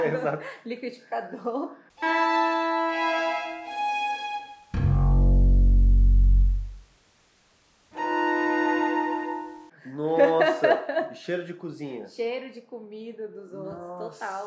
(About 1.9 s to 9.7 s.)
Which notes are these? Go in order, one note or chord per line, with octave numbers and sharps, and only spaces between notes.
E4 A5
E5 F5 G#5
G#5
F#1 C#3
D#4 F4 B4 A5 A#5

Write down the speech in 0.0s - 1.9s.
liquidificador,